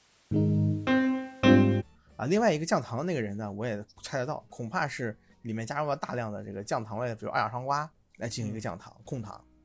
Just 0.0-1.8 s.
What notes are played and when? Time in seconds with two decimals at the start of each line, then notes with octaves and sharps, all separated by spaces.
0.31 G#2 D#3 G#3 D#4
0.87 C4
1.43 G#2 G3 C4 D4 F4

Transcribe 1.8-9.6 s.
啊，另外一个降糖的那个人呢，我也猜得到，恐怕是里面加入了大量的这个降糖类，比如二氧双胍来进行一个降糖控糖，